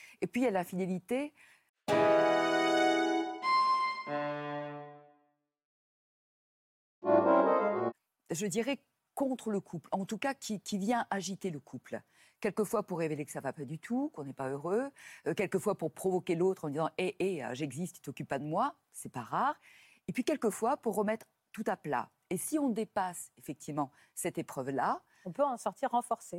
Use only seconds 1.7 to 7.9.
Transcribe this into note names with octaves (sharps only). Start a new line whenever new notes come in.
B2 E3 G3 E4 G#4 D#5 F#5
C6
D3
A2 G3 A3 D4 F4 F#4
G3 C4 C#4 E4 A#4 C5
A4 C5 D#5
G#3 F5
A#2 F#4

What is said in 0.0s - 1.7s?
Et puis il y a l'infidélité,